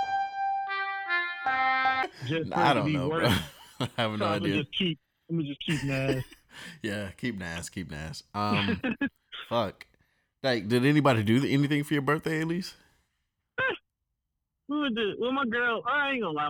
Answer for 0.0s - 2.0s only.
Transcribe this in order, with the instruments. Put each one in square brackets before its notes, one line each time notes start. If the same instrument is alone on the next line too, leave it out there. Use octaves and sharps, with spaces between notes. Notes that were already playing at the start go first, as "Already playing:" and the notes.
Already playing: [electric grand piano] G5
[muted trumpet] G4
F4
[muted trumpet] C4 [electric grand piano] G5
[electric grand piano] G5